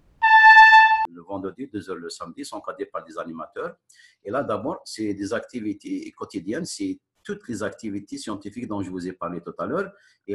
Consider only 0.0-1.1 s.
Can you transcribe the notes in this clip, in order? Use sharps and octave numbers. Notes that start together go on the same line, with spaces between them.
A5